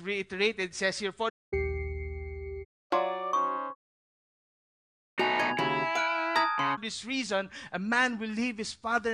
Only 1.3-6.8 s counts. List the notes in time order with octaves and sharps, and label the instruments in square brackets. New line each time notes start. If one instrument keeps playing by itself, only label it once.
[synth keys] A#1 D#2 G4 C7 C#7
[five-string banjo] F#3 [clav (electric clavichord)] F4 [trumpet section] D5
[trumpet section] C#4 D#4 C5 [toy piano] C#6
[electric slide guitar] B2 A3 D#4 [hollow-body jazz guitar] F#4 [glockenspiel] G#5 F7
[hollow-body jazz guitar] D#5 [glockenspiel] G#6
[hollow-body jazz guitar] D#2 C#3 F#4 [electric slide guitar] E4
[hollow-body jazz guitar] F5 [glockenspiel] F6 F#6 D7
[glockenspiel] A5 D#6 G#6 [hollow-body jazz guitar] A#5
[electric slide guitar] C#3 [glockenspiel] C6